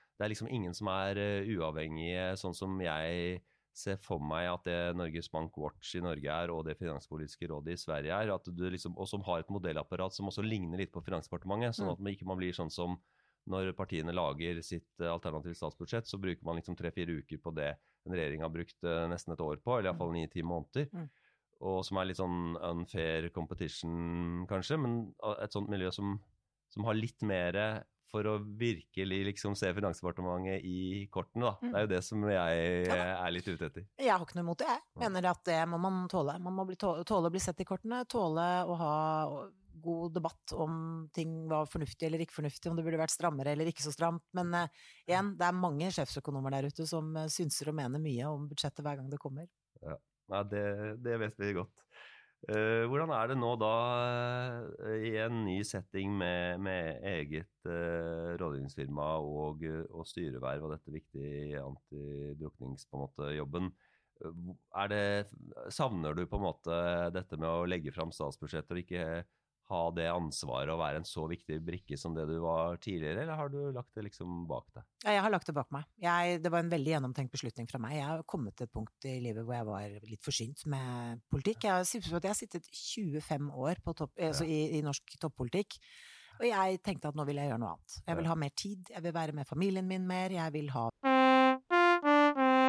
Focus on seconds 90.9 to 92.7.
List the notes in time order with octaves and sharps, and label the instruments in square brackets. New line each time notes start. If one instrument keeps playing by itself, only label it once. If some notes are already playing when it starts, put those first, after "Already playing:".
[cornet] C4
F4
D4
C4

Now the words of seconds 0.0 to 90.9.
Det er liksom ingen som er uh, uavhengige, sånn som jeg ser for meg at det Norges Bank Watch i Norge er, og det Finanspolitiske rådet i Sverige er, liksom, og som har et modellapparat som også ligner litt på Finansdepartementet. Sånn mm. at man ikke man blir sånn som når partiene lager sitt uh, alternative statsbudsjett, så bruker man liksom tre-fire uker på det en regjering har brukt uh, nesten et år på, eller iallfall ni-ti måneder. Mm. Og som er litt sånn unfair competition, kanskje, men et sånt miljø som, som har litt mer for å virkelig liksom se Finansdepartementet i kortene, da. Mm. Det er jo det som jeg er litt ute etter. Jeg har ikke noe imot det, jeg. Mener at det må man tåle. Man må tåle, tåle å bli sett i kortene, tåle å ha god debatt om ting var fornuftig eller ikke fornuftig, om det burde vært strammere eller ikke så stramt. Men uh, igjen, det er mange sjefsøkonomer der ute som uh, synser og mener mye om budsjettet hver gang det kommer. Ja, Nei, det, det vet vi godt. Uh, hvordan er det nå da uh, i en ny setting med, med eget uh, rådgivningsfirma og, og, styreverv og dette viktige antidrukningsjobben? Savner du på en måte dette med å legge fram statsbudsjetter og ikke ha det ansvaret å være en så viktig brikke som det du var tidligere, eller har du lagt det liksom bak deg? Ja, jeg har lagt det bak meg. Jeg, det var en veldig gjennomtenkt beslutning fra meg. Jeg har kommet til et punkt i livet hvor jeg var litt forsynt med politikk. Jeg har, jeg har sittet 25 år topp, altså i, i norsk toppolitikk. Og jeg tenkte at nå vil jeg gjøre noe annet. Jeg vil ha mer tid, jeg vil være med familien min mer, jeg vil ha